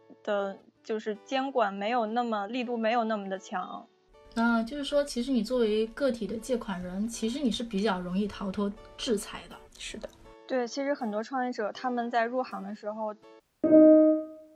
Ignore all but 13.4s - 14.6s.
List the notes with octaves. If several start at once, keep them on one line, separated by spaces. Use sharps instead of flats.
D#4